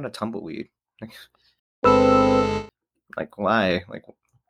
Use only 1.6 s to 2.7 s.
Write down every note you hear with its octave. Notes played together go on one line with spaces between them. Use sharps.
G1 G#3 C4 A4 B4 E6